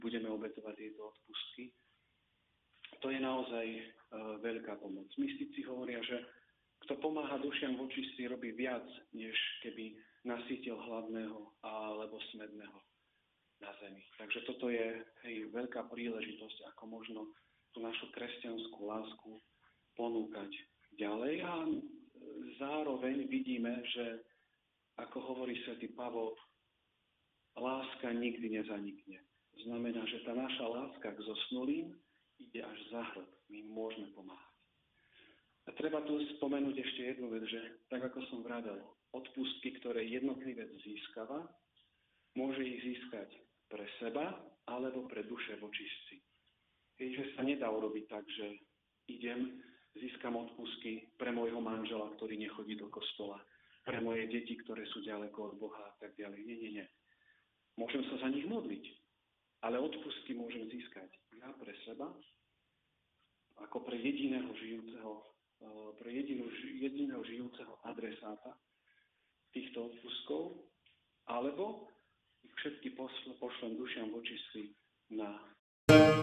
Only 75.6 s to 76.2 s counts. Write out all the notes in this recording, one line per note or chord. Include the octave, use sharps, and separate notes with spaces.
D#3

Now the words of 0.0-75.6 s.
budeme obetovať tieto odpustky. To je naozaj uh, veľká pomoc. Mystici hovoria, že kto pomáha dušiam v očistí, robí viac, než keby nasítil hladného alebo smedného na zemi. Takže toto je hej, veľká príležitosť, ako možno tú našu kresťanskú lásku ponúkať ďalej. A zároveň vidíme, že ako hovorí svätý Pavol, láska nikdy nezanikne. Znamená, že tá naša láska k zosnulým ide až za hrb. My môžeme pomáhať. A treba tu spomenúť ešte jednu vec, že tak ako som vravel, odpustky, ktoré jednotlivec získava, môže ich získať pre seba alebo pre duše vočistci. Keďže sa nedá urobiť tak, že idem, získam odpustky pre môjho manžela, ktorý nechodí do kostola, pre moje deti, ktoré sú ďaleko od Boha a tak ďalej. Nie, nie, nie. Môžem sa za nich modliť, ale odpustky môžem získať ja pre seba, ako pre jediného žijúceho, eh, pre jedinú, jediného žijúceho adresáta týchto odpustkov, alebo všetky pošlem dušiam vočistí na